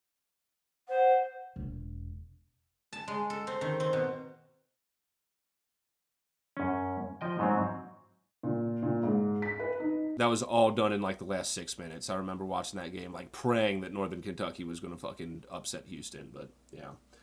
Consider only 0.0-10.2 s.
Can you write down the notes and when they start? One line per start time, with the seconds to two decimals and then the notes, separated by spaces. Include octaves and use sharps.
0.89 C5 F#5
1.56 E1
2.93 A5
3.08 G#3
3.30 A4
3.47 C4
3.61 D#3
3.80 C4
3.93 B2
6.57 F#2 C#4
7.21 F3 D#5 G5
7.39 G#2 F#3 C4
8.43 A#2
8.83 A#2
9.03 G#2
9.42 B6
9.60 B4
9.80 D#4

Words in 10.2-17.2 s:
that was all done in like the last six minutes. I remember watching that game, like praying that Northern Kentucky was going to fucking upset Houston. But yeah,